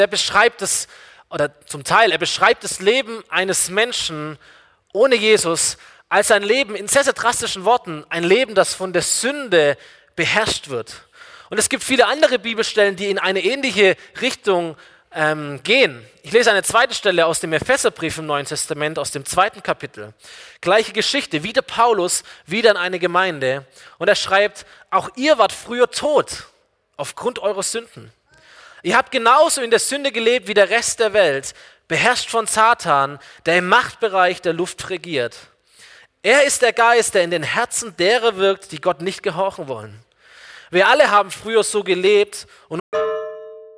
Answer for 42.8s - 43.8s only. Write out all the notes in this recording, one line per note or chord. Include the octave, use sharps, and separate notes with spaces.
A4 D#5 C6 E6